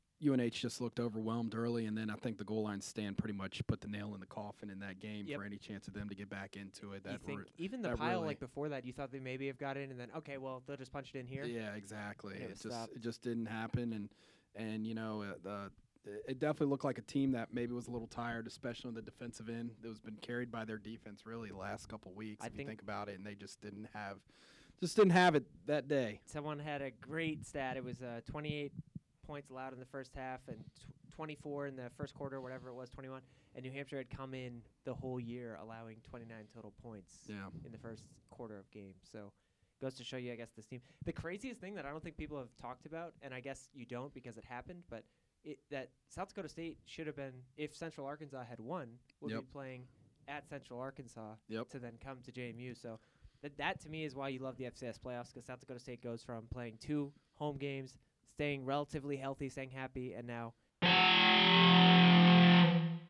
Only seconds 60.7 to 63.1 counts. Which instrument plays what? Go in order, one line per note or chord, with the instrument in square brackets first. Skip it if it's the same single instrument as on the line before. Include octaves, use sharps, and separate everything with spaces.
[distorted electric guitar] F3 F#5